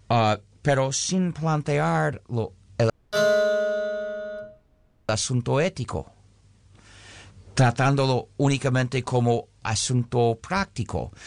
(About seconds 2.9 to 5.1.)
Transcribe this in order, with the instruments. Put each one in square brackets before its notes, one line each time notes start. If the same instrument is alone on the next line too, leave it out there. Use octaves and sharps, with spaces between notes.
[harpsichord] G#3 A3 E5 C6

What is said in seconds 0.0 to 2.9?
pero sin plantear lo- el